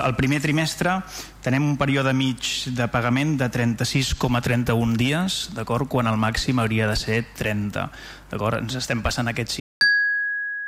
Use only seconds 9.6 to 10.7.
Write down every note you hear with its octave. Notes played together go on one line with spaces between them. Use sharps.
G#6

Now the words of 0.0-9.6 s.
el primer trimestre tenem un període mig de pagament de 36,31 dies, d'acord? Quan el màxim hauria de ser 30. D'acord? Ens estem passant aquests